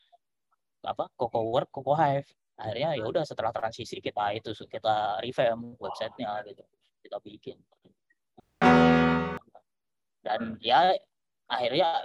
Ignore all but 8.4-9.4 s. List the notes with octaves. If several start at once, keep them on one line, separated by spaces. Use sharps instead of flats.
E2 F#3 B3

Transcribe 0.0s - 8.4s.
apa Coco Work Coco Hive. Akhirnya ya udah setelah transisi kita itu kita revamp websitenya gitu kita bikin.